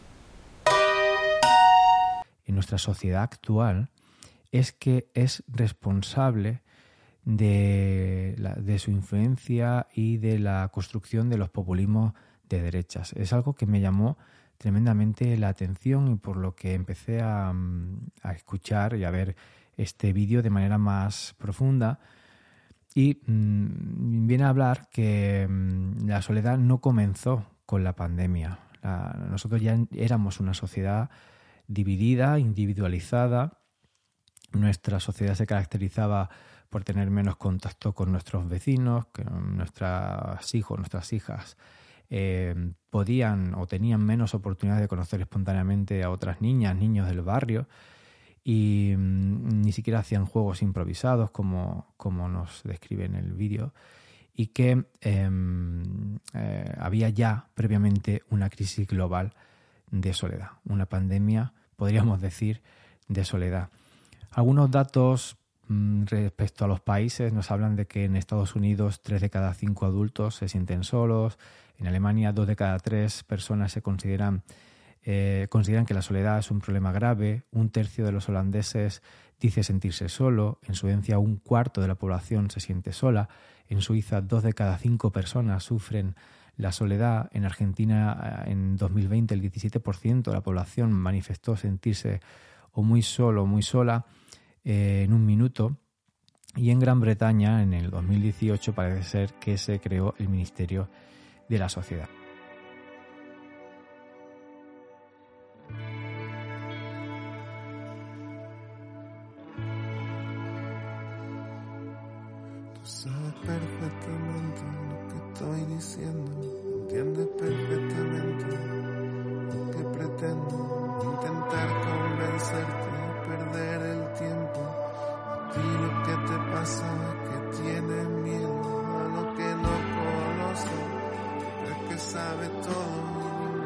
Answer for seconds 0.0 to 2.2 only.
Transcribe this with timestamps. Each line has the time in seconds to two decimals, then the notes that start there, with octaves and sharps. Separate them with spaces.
0.66 G4 B4 D#5
1.43 F#5 A#5